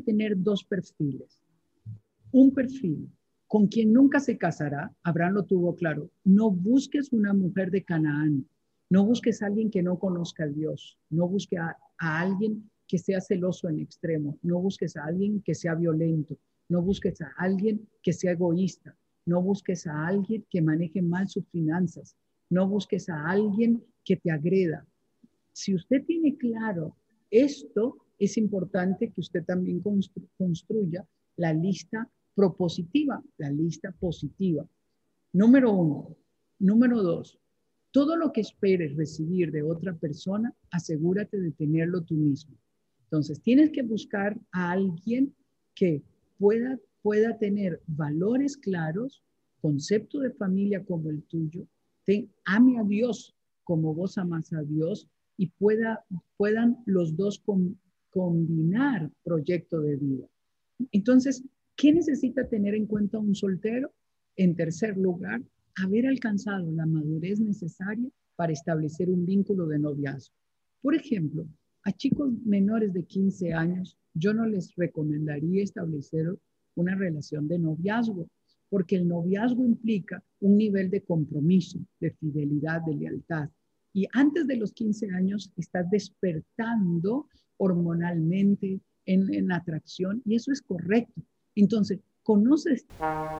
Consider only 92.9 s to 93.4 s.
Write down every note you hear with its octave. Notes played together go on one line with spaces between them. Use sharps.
D#3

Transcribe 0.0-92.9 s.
tener dos perfiles. Un perfil con quien nunca se casará, Abraham lo tuvo claro, no busques una mujer de Canaán, no busques a alguien que no conozca a Dios, no busques a, a alguien que sea celoso en extremo, no busques a alguien que sea violento, no busques a alguien que sea egoísta, no busques a alguien que maneje mal sus finanzas, no busques a alguien que te agreda. Si usted tiene claro esto, es importante que usted también construya la lista propositiva, la lista positiva. Número uno. Número dos, todo lo que esperes recibir de otra persona, asegúrate de tenerlo tú mismo. Entonces, tienes que buscar a alguien que pueda, pueda tener valores claros, concepto de familia como el tuyo, te, ame a Dios como vos amas a Dios y pueda, puedan los dos combinar proyecto de vida. Entonces, ¿qué necesita tener en cuenta un soltero? En tercer lugar, haber alcanzado la madurez necesaria para establecer un vínculo de noviazgo. Por ejemplo, a chicos menores de 15 años, yo no les recomendaría establecer una relación de noviazgo, porque el noviazgo implica un nivel de compromiso, de fidelidad, de lealtad. Y antes de los 15 años estás despertando hormonalmente en, atracción y eso es correcto. Entonces, conoces